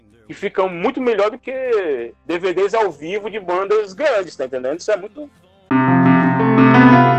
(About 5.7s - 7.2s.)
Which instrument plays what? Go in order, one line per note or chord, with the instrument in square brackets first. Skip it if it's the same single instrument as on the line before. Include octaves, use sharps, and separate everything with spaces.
[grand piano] C3
F3
C3
C3
A3
C3
B3
F4